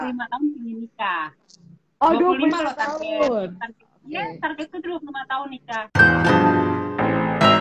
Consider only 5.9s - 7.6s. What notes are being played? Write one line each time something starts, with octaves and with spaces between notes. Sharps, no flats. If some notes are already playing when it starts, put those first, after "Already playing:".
E1 E2 C5 G6
G2 B2 F3 G#4 C5 A5
A1 C4
G#1 C4 E5 A5 A#5 E6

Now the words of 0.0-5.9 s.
25 tahun ingin nikah. Oh, 25 25 loh target. tahun. Target- Ya, Oke. targetku tuh 25 tahun nikah.